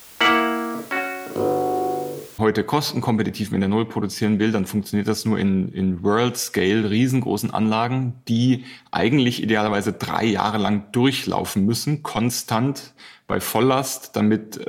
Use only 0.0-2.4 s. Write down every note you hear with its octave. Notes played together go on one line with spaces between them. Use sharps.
A#3 E4 F#5
C#4 F#4
G1 F#4